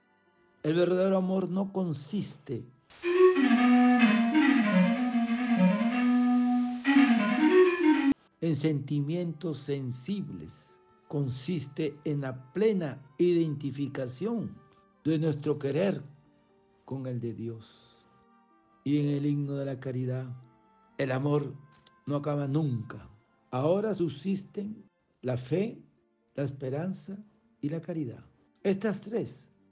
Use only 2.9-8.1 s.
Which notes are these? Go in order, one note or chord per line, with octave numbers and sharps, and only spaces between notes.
F4
F#4
C#4
B3
A#3
B3
A#3
G#3
A#3
D#4
C#4
B3
A#3
G#3
F#3
A#3
B3
A#3
A#3
B3
A#3
F#3
G#3
A#3
B3
C#4
B3
A#3
G#3
B3
D#4
F#4
F4
D#4
C#4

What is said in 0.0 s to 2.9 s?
El verdadero amor no consiste